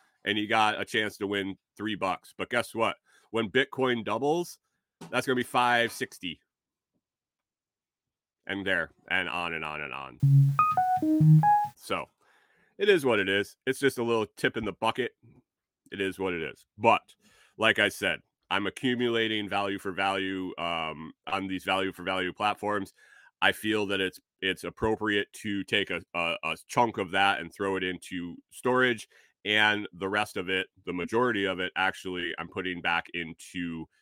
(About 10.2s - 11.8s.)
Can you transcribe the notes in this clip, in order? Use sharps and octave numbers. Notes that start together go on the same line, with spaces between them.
C#3
D#6
F#5
D#4
D#3
G#5